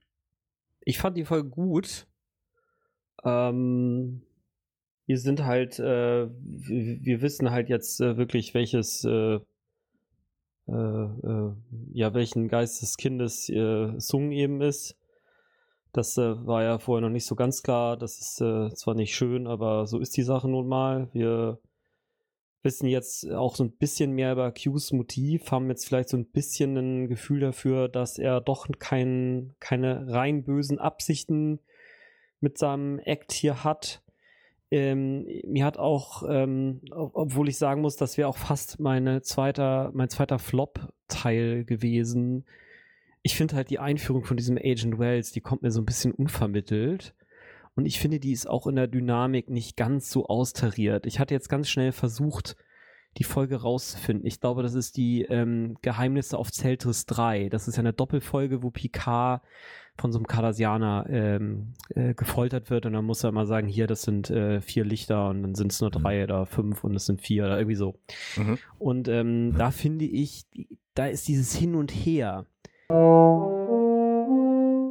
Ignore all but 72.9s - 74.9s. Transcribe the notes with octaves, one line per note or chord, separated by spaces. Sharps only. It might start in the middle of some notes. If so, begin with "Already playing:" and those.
Already playing: E3
G3
A#3
C4